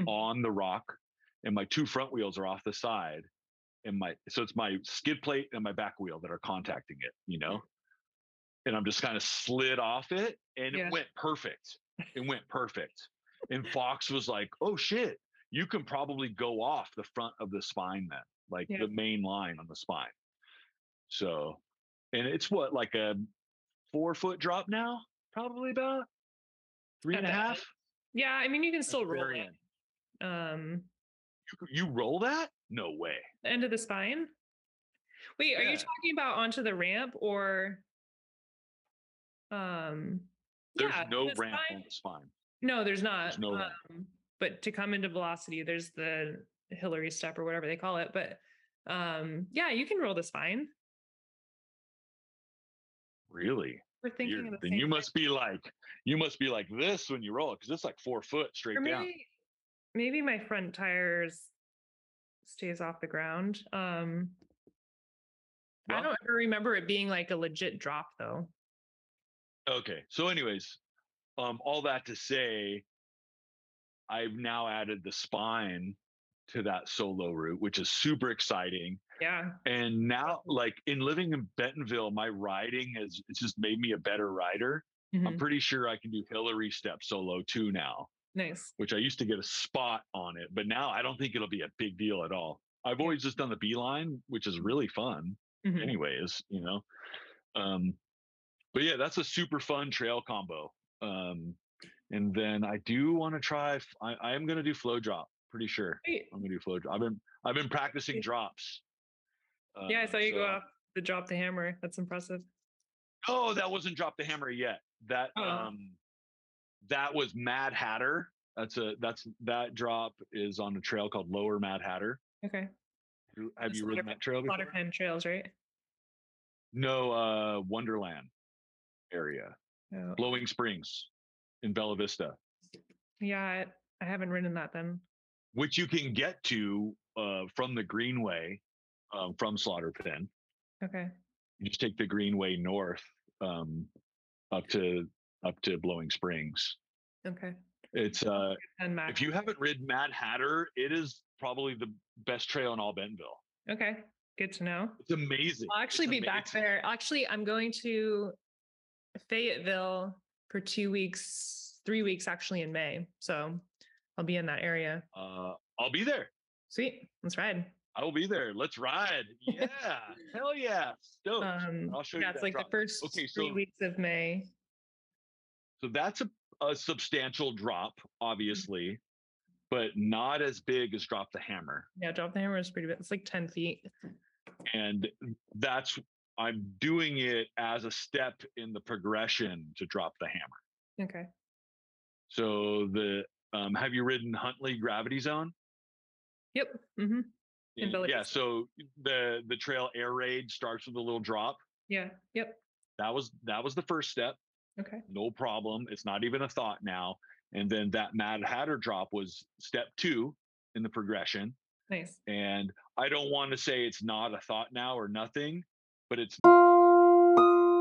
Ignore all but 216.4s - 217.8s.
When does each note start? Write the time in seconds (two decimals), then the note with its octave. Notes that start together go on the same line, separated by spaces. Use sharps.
216.44 F4
217.37 D#6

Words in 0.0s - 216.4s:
Mhm. on the rock, and my two front wheels are off the side. And my so it's my skid plate and my back wheel that are contacting it, you know. And I'm just kind of slid off it and Yeah. it went perfect. It went perfect. And Fox was like, oh shit, you can probably go off the front of the spine then, like Yeah. the main line on the spine. So, and it's what, like a four foot drop now? Probably about three and a Uh, half. Yeah, I mean you can still roll it. Um You, you roll that? No way. the end of the spine. Wait, are Yeah. you talking about onto the ramp or um There's yeah, no the ramp spine- on the spine. No, there's not. no ramp. um, but to come into velocity, there's the Hillary step or whatever they call it. But um, yeah, you can roll the spine. Really? We're thinking the then you thing. must be like you must be like this when you roll it because it's like four foot straight Or down. maybe, maybe my front tires stays off the ground. Um, I don't ever remember it being like a legit drop though. Okay. So, anyways, um, all that to say, I've now added the spine to that solo route, which is super exciting. Yeah. And now, like in living in Bentonville, my riding has it's just made me a better rider. I'm Mhm. pretty sure I can do Hillary step solo too now, Nice. which I used to get a spot on it, but now I don't think it'll be a big deal at all. I've always just done the beeline, which is really fun Mhm. anyways, you know. Um, but yeah, that's a super fun trail combo. Um, and then I do want to try. I, I am going to do flow drop. Pretty sure Wait, I'm to do flow. I've been I've been practicing drops. yeah, I Uh, saw you go off the drop the hammer. That's impressive. Oh, that wasn't drop the hammer yet. That Oh. um, that was Mad Hatter. That's a that's that drop is on a trail called Lower Mad Hatter. Okay. Have you ridden that trail before? Slaughter Pen Trails, right? No, uh, Wonderland area, Oh, Blowing Springs in Bella Vista, yeah, I haven't ridden that then. Which you can get to uh, from the Greenway um, from Slaughter Pen. Okay. You just take the Greenway north um, up to up to Blowing Springs. Okay. It's uh, if you haven't ridden Mad Hatter, it is probably the best trail in all Bentonville. Okay. Good to know. It's amazing. I'll actually It's be back there. Actually, I'm going to Fayetteville for two weeks, three weeks actually in May. So I'll be in that area. Uh, I'll be there. Sweet. Let's ride. I will be there. Let's ride. Yeah. Hell yeah. Stoked. Um, I'll show you yeah, it's that like drop. the first Okay, three weeks of May. So that's a, a substantial drop, obviously, but not as big as Drop the Hammer. Yeah, drop the hammer is pretty big. It's like 10 feet. And that's, I'm doing it as a step in the progression to Drop the Hammer. Okay. So the, um, have you ridden Huntley Gravity Zone? Yep. Mm-hmm. Yeah. So the the trail air raid starts with a little drop. Yeah. Yep. That was that was the first step. Okay. no problem. It's not even a thought now. And then that Mad Hatter drop was step two in the progression. Nice. And I don't want to say it's not a thought now or nothing, but it's